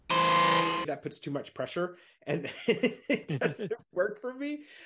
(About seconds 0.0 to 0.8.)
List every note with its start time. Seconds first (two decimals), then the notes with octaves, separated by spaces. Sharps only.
0.10 E3 C5